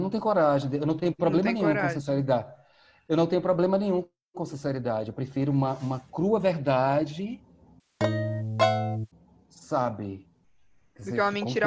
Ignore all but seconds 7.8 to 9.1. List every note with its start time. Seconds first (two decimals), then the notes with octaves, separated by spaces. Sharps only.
8.01 A2 D#4 D#5
8.60 C5 E5 F#5